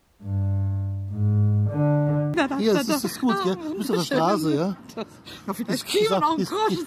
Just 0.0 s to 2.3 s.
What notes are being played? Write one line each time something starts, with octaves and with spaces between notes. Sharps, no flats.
G2
G#2
D3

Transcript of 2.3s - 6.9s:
Da, da, da, das ist, das ist gut, gell? Du bist auf der. Straße, ja? Ja, vielleicht Ich, kriegen wir noch einen Groschen.